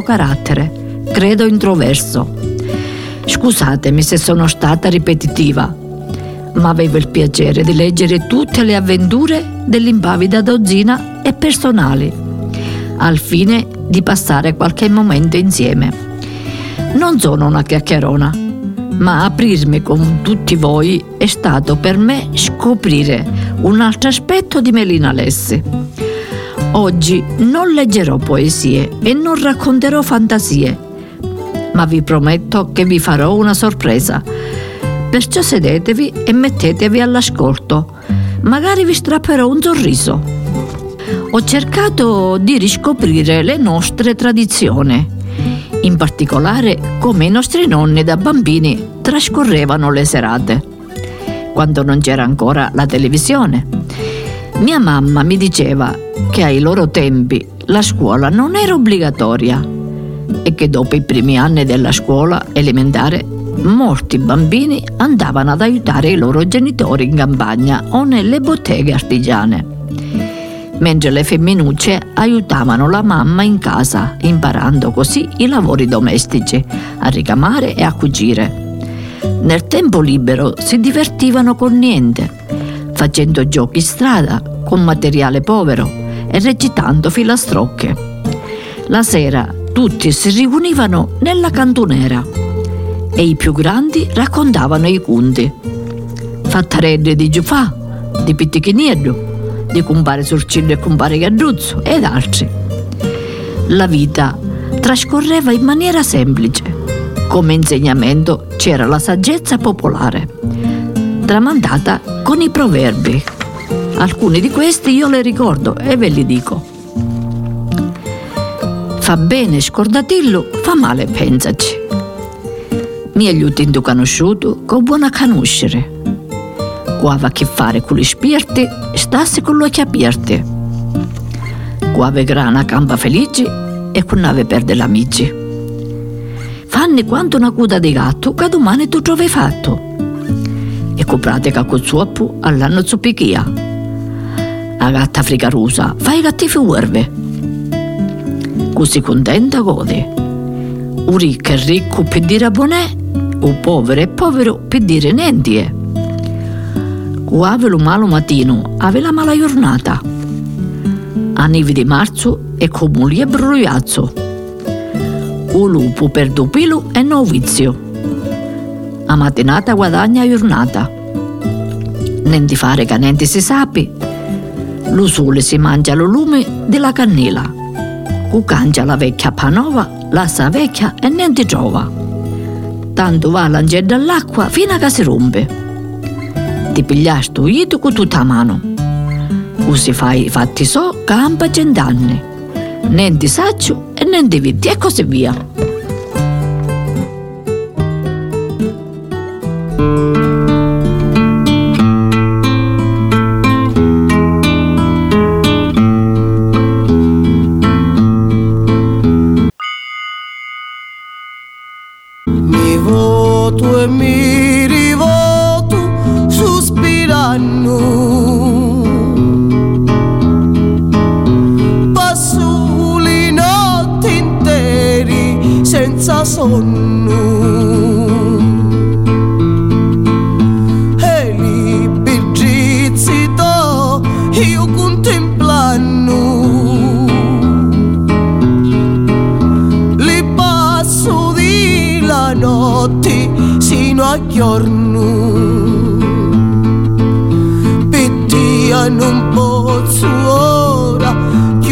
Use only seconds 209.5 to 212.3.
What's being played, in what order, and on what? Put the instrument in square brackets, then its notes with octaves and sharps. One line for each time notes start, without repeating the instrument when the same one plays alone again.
[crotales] D#6 F#6 C7 C#7 F#7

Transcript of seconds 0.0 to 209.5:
carattere, credo introverso. Scusatemi se sono stata ripetitiva, ma avevo il piacere di leggere tutte le avventure dell'impavida dozzina e personali, al fine di passare qualche momento insieme. Non sono una chiacchierona, ma aprirmi con tutti voi è stato per me scoprire un altro aspetto di Melina Lessi. Oggi non leggerò poesie e non racconterò fantasie, ma vi prometto che vi farò una sorpresa Perciò sedetevi e mettetevi all'ascolto. Magari vi strapperò un sorriso. Ho cercato di riscoprire le nostre tradizioni, in particolare come i nostri nonni da bambini trascorrevano le serate, quando non c'era ancora la televisione. Mia mamma mi diceva che ai loro tempi la scuola non era obbligatoria e che dopo i primi anni della scuola elementare molti bambini andavano ad aiutare i loro genitori in campagna o nelle botteghe artigiane, mentre le femminucce aiutavano la mamma in casa, imparando così i lavori domestici, a ricamare e a cucire. Nel tempo libero si divertivano con niente, facendo giochi strada con materiale povero e recitando filastrocche. La sera tutti si riunivano nella cantonera e i più grandi raccontavano i conti. Fattarelle di Giufà, di Pittichiniello, di compare Sorcillo e compare Gadruzzo ed altri. La vita trascorreva in maniera semplice. Come insegnamento c'era la saggezza popolare, tramandata con i proverbi. Alcuni di questi io le ricordo e ve li dico. Fa bene scordatillo, fa male pensaci mi aiutando conosciuto con buona conoscere. Qua aveva a che fare con gli spirti, stasse con gli occhi aperti. Qua aveva grana campa felice e con nave perde l'amici. Fanni quanto una coda di gatto che domani tu trovi fatto. E con pratica col appu all'anno zuppichia. La gatta fricarosa fa i cattivi uerve. Così contenta gode. Un ricco e ricco per dire a bonè o e povero per dire niente. Cu lo malo mattino, ave la mala giornata. A neve di marzo è come un libro roiazzo. O lupo per pelo è novizio. A mattinata guadagna giornata. Niente fare che niente si sapi. Lo sole si mangia lo lume della cannella. Cu cangia la vecchia panova, la sa vecchia e niente trova tanto va lanciare dall'acqua fino a che si rompe. Ti pigliasti tu ito con tutta la mano. Così fai fatti so campa cent'anni. Niente saccio e niente vitti e così via.